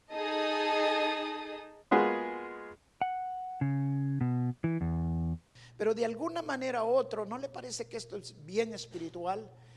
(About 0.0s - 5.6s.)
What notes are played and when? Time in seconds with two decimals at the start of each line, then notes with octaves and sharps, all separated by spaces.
0.12 D#4 G#4 A4 D#5 A5 D#6
1.91 G#3 A#3 B3 F4 F#4 G#4
3.01 F#5
3.61 C#3
4.21 B2
4.64 E3
4.81 E2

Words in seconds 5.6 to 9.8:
pero de alguna manera u otra, ¿no le parece que esto es bien espiritual?